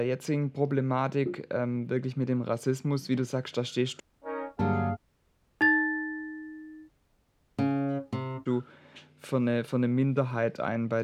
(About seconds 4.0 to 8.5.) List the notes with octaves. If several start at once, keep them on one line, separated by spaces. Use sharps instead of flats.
C#4 D#4 A#4
G2 D3 F#3 G3 A#3 G#4 F5 A5
D#4 A6
C#3
C3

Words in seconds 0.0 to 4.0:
jetzigen Problematik ähm, wirklich mit dem Rassismus, wie du sagst, da stehst